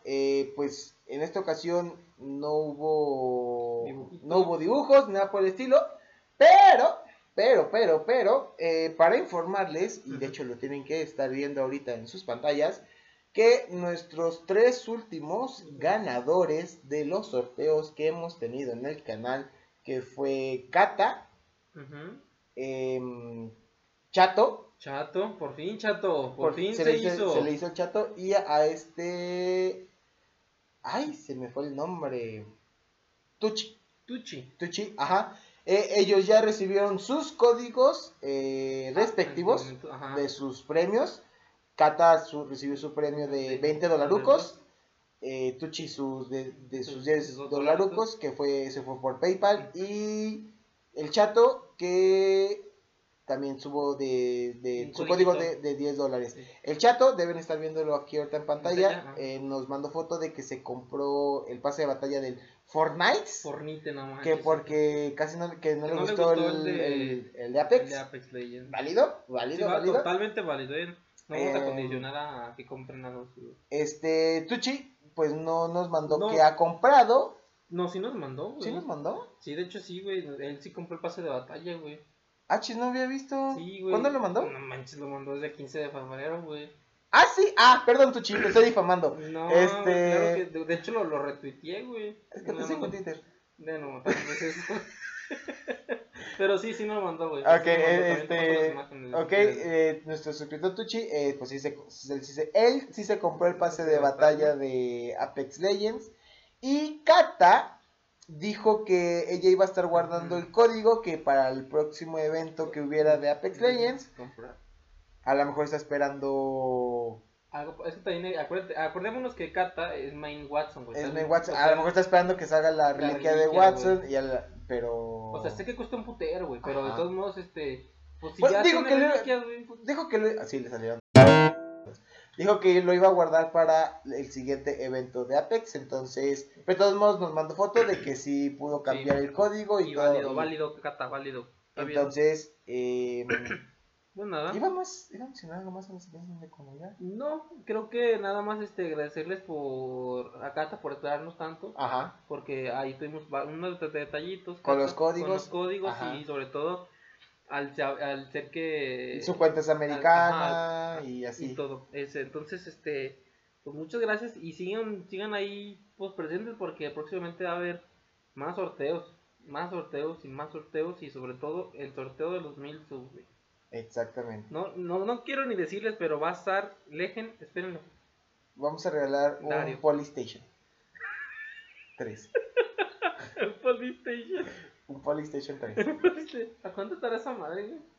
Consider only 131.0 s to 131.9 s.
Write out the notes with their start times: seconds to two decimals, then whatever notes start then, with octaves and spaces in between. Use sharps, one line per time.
131.16 C3
131.21 F#2
131.27 D#3